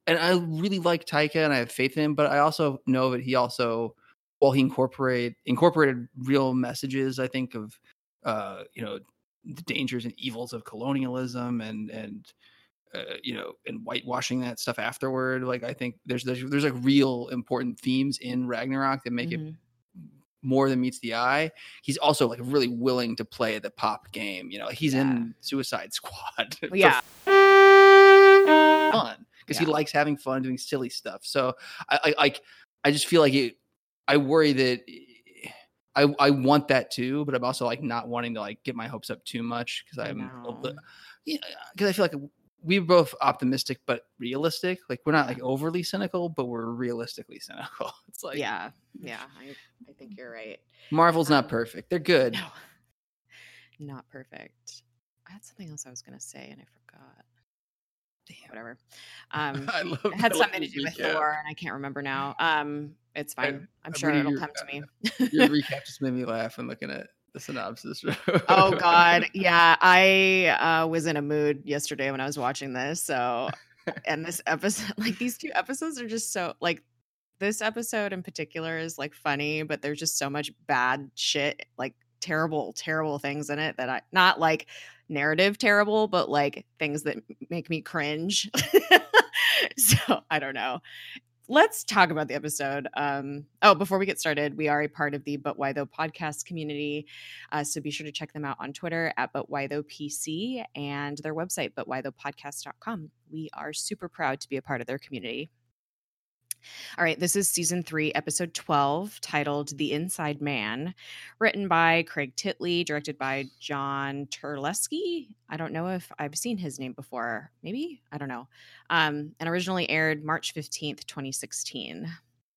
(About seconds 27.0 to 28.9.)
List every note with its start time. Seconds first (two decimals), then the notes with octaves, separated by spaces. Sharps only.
27.29 G4
28.48 D#4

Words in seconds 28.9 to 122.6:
fun because yeah. he likes having fun doing silly stuff. So I like I, I just feel like it. I worry that I I want that too, but I'm also like not wanting to like get my hopes up too much because I'm because yeah, I feel like we're both optimistic but realistic. Like we're not like overly cynical, but we're realistically cynical. It's like yeah, yeah. I I think you're right. Marvel's um, not perfect. They're good. No. not perfect. I had something else I was going to say and I forgot. Damn. Whatever. Um, I love, it had something to do with Thor, and I can't remember now. Um, it's fine. I, am sure it'll your, come to me. your recap just made me laugh when looking at the synopsis. oh God, yeah. I uh, was in a mood yesterday when I was watching this. So, and this episode, like these two episodes, are just so like this episode in particular is like funny, but there's just so much bad shit, like terrible, terrible things in it that I not like narrative terrible, but like things that make me cringe. so I don't know. Let's talk about the episode. Um, oh, before we get started, we are a part of the But Why Though podcast community. Uh, so be sure to check them out on Twitter at But Why Though PC and their website, butwhythoughpodcast.com. We are super proud to be a part of their community. All right, this is season three, episode 12, titled The Inside Man, written by Craig Titley, directed by John Terlesky. I don't know if I've seen his name before. Maybe? I don't know. Um, and originally aired March 15th, 2016.